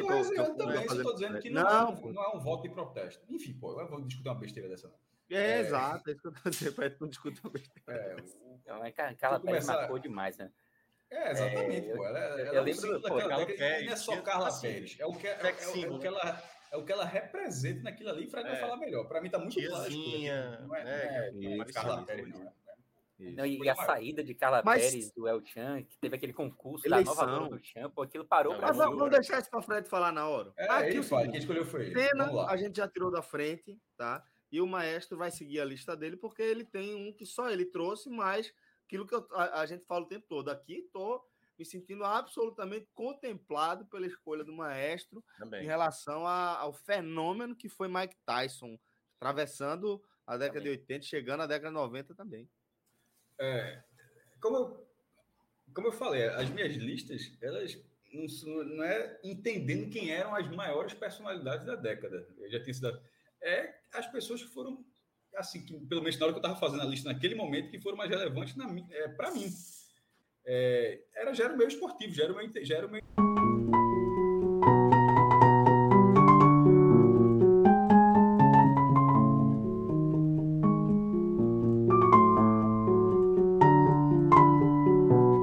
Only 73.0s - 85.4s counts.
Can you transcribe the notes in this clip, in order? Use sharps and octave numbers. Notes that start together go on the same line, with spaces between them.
G#3 C#6
C#6
A#2
A#2
B5
F#3
F#3
F#3
B5
B2 A#5
B2 A#5
A#5
B2 B5
B5
B2 A#5
B2 A#5
G3 B5
D3 C#6
C6
D3 C#6
F#3
A#2
A#2
F#3
G#3 G5
G#3 G#5
G#3 A5
C#3 A5
A5
A#5
C#3
B5
C#3
C6
B5
A2 C6
A2
F#3
D#3
D#3
D#3
G#3 C#6
G#3
F3
A#2
A#2
F#3 D6
C#6
A2 C6
A2
A2
F#3
F#3
F#3
D3 A#5
D3
F3
C6
D3 B5
D3
F#3
B2